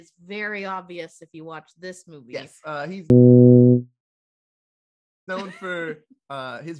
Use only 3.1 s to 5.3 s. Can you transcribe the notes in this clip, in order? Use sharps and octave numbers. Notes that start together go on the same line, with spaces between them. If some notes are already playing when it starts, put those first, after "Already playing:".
Already playing: B2